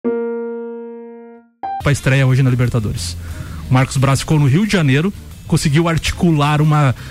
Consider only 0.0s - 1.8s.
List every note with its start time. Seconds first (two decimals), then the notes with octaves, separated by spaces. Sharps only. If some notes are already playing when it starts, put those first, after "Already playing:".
0.04 A#3
1.63 G5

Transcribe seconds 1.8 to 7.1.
para a estreia hoje na Libertadores. O Marcos Braz ficou no Rio de Janeiro, conseguiu articular uma